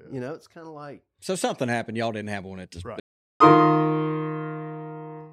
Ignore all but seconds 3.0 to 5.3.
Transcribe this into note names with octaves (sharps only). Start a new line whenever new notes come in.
D#3 F4 A#4 C6 D#6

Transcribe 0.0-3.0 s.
You know, it's kind of like so something happened. Y'all didn't have one at the Right.